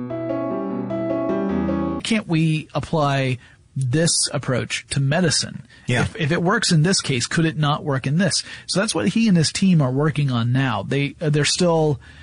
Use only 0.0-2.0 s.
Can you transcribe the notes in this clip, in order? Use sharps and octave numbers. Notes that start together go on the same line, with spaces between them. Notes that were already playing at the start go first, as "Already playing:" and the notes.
Already playing: B2
E4
C#4
G3
B2
E4
C#4
G3
E2
C#4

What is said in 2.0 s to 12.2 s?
can't we apply this approach to medicine? Yeah. If, if it works in this case, could it not work in this? So that's what he and his team are working on now. They, they're still,